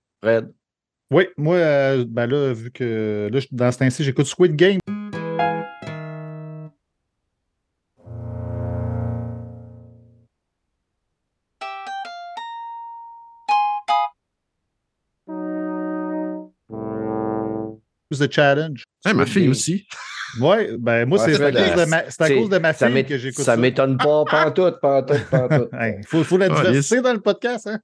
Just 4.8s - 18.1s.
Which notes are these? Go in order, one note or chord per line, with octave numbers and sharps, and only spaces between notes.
G#3
E3 G#3
F5 G#5
D#3 E5
F2 A#2
G4 E5 G5
G5
F5
A#5
G#5 C6
F5 G#5 B5 D#6
F#3 D#4
C2 A2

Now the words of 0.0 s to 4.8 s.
Fred? Oui, moi, euh, ben là, vu que là, je- dans ce temps-ci, j'écoute Squid Games